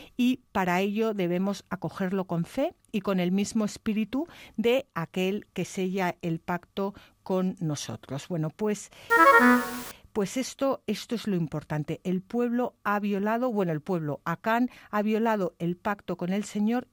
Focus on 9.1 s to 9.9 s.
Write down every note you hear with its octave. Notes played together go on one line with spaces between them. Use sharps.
A#4
E4
C#5
A#4
B3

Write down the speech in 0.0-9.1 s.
Y para ello debemos acogerlo con fe y con el mismo espíritu de aquel que sella el pacto con nosotros. Bueno, pues,